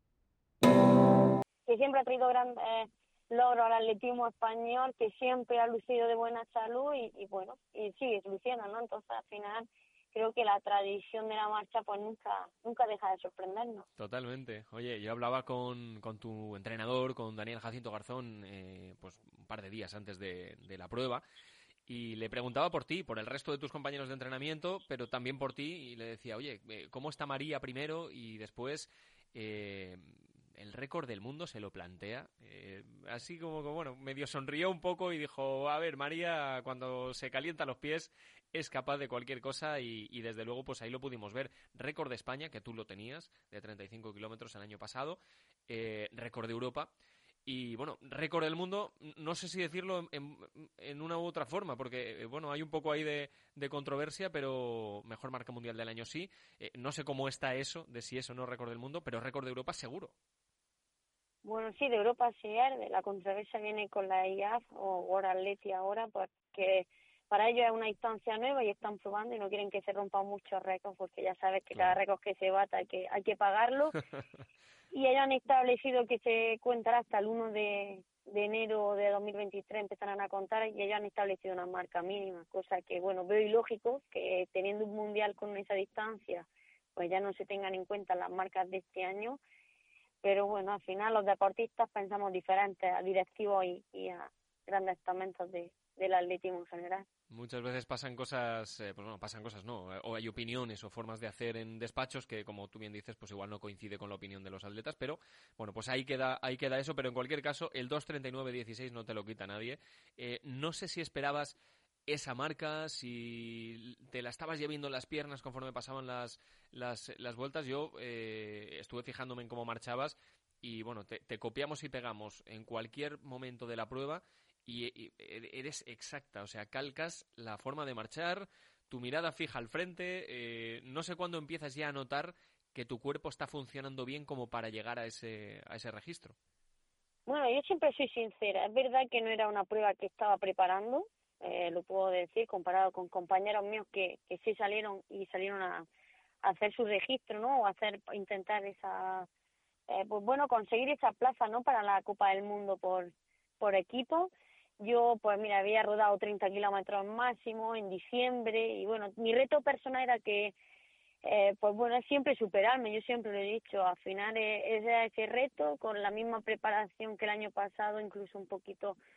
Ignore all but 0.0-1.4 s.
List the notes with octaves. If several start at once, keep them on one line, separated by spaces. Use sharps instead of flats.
E2 C3 G3